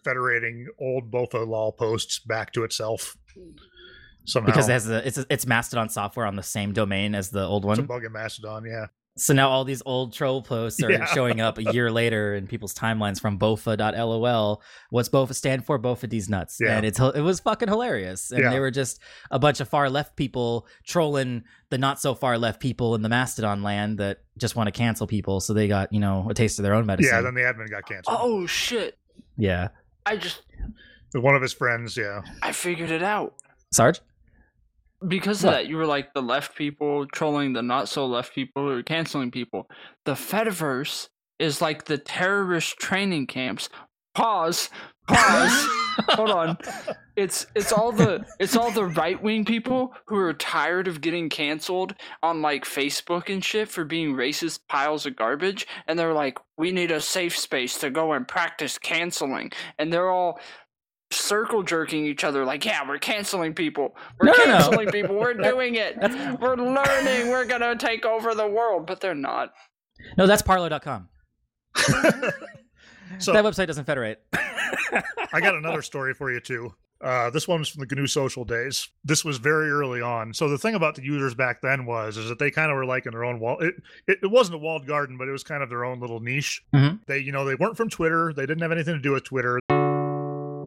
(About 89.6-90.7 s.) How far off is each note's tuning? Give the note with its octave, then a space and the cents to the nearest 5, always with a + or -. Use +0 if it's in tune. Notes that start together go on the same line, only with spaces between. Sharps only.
D3 -35 F#4 -30